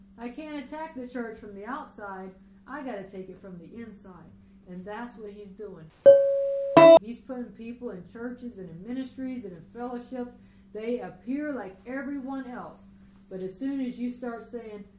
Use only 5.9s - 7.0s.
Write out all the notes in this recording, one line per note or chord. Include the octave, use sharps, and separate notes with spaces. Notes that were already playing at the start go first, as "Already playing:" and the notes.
C#5
E4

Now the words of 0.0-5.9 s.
I can't attack the church from the outside. I got to take it from the inside. And that's what he's doing.